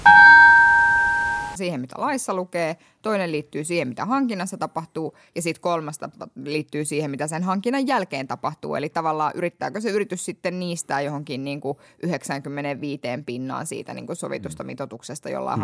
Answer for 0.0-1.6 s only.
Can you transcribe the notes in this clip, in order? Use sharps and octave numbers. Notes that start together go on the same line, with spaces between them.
G#5 A#5 G6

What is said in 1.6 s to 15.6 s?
siihen, mitä laissa lukee, toinen liittyy siihen, mitä hankinnassa tapahtuu ja sitten kolmas liittyy siihen, mitä sen hankinnan jälkeen tapahtuu. Eli tavallaan yrittääkö se yritys sitten niistää johonkin niin kuin 95 pinnaan siitä niin kuin sovitusta mitoituksesta jollain hmm.